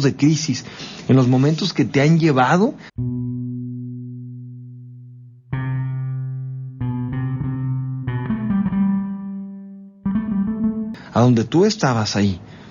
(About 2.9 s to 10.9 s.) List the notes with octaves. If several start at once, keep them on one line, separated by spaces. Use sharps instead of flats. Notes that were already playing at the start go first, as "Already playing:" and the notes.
B2
C3
B2
C3
D3
C3
B2
A3
G3
F#3
G3
G3
A3
G3
A3
A3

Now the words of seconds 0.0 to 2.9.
de crisis, en los momentos que te han llevado